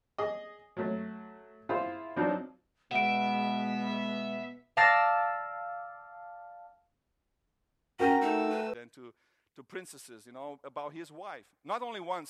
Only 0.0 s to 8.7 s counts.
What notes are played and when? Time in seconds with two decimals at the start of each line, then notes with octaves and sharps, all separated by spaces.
0.18 G#4 D#5
0.77 F#3 A3
1.69 E4 F4 G#4 C5
2.16 F3 F#3 C4 D4 D#4
2.91 B2 G#3 B3 E5 F#5 D7
4.77 D5 F5 A5 E6 A6 A#6
7.99 C#4 F#4 A#4 G5 A#5
8.21 A3 D#4 E6
8.50 B4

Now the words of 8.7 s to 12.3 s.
and to, to princesses, you know, about his wife. Not only once,